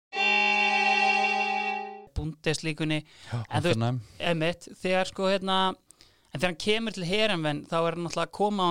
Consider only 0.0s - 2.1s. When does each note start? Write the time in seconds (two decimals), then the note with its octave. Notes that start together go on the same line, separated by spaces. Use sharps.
0.14 G#3 G4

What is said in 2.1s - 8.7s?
í Bundeslíkunni En þú veist-. Emitt, þegar sko hérna En þegar hann kemur til Herenven þá er hann náttúrulega að koma